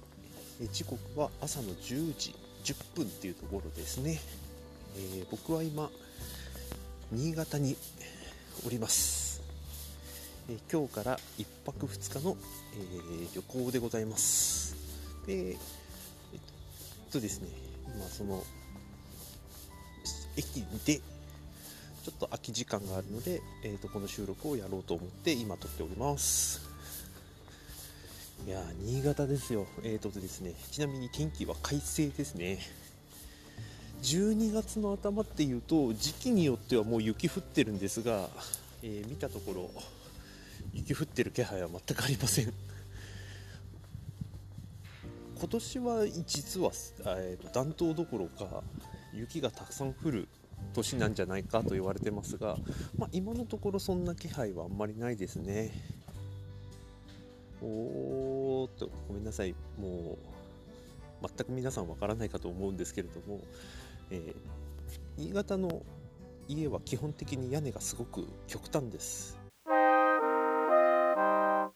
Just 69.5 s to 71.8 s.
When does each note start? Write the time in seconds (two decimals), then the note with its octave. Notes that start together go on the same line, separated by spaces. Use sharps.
69.68 D#4 C5 D#5 G5
70.17 C4 D#4 A#4
70.66 C4 F4 D#5
71.15 G3 D#4 C5 D#5 G5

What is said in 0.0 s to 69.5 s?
えー、時刻は朝の10時 10分っていうところですね、えー、僕は今新潟におります、えー、今日から1泊2日の、えー、旅行でございます。でえっとですね今その駅でちょっと空き時間があるので、えー、とこの収録をやろうと思って今撮っております。いや新潟ですよ。えーとですねちなみに天気は快晴ですね。12月の頭っていうと時期によってはもう雪降ってるんですが、えー、見たところ雪降ってる気配は全くありません。今年は実は、えーと暖冬どころか雪がたくさん降る年なんじゃないかと言われてますが、まあ、今のところそんな気配はあんまりないですね。おーっとごめんなさい。もう全く皆さんわからないかと思うんですけれども、えー、新潟の家は基本的に屋根がすごく極端です。